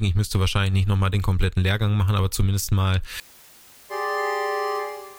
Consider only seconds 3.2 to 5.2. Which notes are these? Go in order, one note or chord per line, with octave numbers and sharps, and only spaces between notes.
G4 G#4 D5 C6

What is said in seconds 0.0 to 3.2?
Ich müsste wahrscheinlich nicht nochmal den kompletten Lehrgang machen, aber zumindest mal